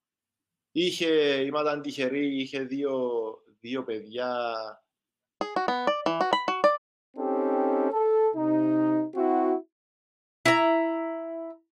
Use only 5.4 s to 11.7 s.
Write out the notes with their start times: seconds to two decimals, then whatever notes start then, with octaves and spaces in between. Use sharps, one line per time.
5.41 G#4
5.56 F#4
5.68 B3
5.87 D5
6.06 E3
6.21 F#4
6.33 B5
6.48 F#4
6.64 D5
7.17 C4 C#4 D#4 G4 A4
7.92 A4
8.35 C3 D#4
9.15 C4 E4 F#4
10.45 E4 A#5